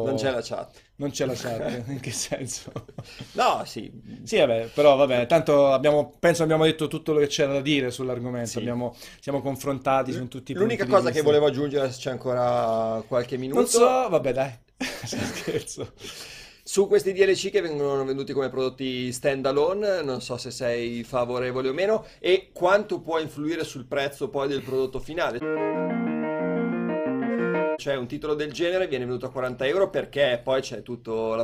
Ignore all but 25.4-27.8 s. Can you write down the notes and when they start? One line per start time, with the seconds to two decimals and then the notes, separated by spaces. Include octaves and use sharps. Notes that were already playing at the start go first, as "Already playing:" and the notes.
25.41 D#3 A#4
25.57 D#4 G#4
25.73 F2 A#4
25.90 A#3 A#4
26.07 D#3
26.23 D#4
26.39 F2
26.56 A#3
26.72 F3
26.89 D#4
27.06 C3
27.22 A#3
27.28 C5
27.38 F3 A#4
27.54 D#4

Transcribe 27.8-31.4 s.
Cioè, un titolo del genere viene venduto a 40 euro perché poi c'è tutta la